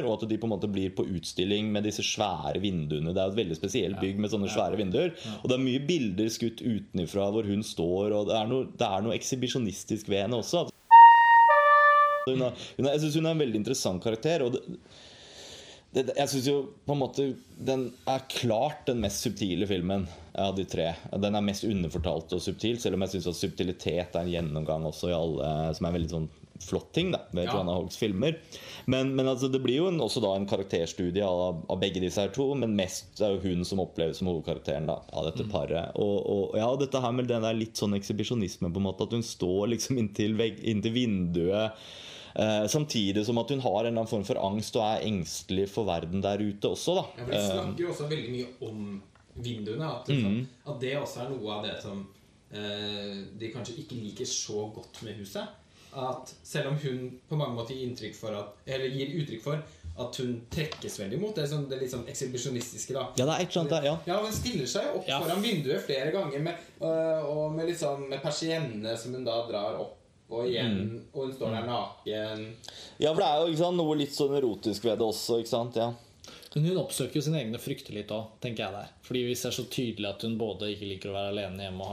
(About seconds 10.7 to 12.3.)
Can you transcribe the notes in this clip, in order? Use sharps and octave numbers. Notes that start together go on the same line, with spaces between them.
A#5
D5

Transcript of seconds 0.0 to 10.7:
Og at de på en måte blir på utstilling med disse svære vinduene. Det er et veldig spesielt bygg med sånne svære vinduer. Og det er mye bilder skutt utenfra hvor hun står, og det er noe, det er noe ekshibisjonistisk ved henne også.